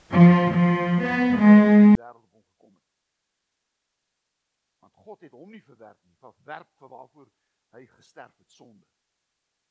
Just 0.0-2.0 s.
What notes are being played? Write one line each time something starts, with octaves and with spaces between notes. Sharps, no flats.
F3
F3
B3
G#3